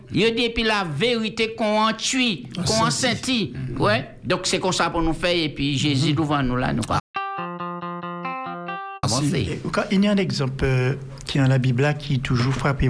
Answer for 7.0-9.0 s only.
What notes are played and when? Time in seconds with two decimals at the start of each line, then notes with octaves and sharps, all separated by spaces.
7.16 G4
7.38 F3
7.60 F3
7.82 F3
8.03 F3
8.25 C4
8.46 F3
8.68 G4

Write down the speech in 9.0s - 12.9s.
avancer. Et Il y a un exemple euh, qui est dans la Bible là, qui toujours frappé